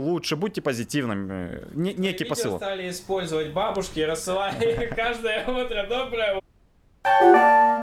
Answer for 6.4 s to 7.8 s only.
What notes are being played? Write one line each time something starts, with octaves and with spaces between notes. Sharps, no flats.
C#5 G5 A5 G6
F4 G4 F#5
A#3 D5 A5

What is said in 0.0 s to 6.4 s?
лучше, будьте позитивными, не- некий Видео посыл. стали использовать бабушки рассылали каждое утро «Доброе